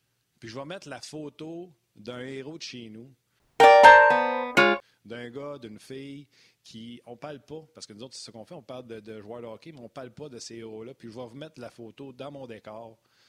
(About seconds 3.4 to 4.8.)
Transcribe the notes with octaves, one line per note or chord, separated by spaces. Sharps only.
A#4 D5 G5 D6
C5 A5 A#5
B3
G#3 F4 C#5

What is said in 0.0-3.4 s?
Puis je vais mettre la photo d'un héros de chez nous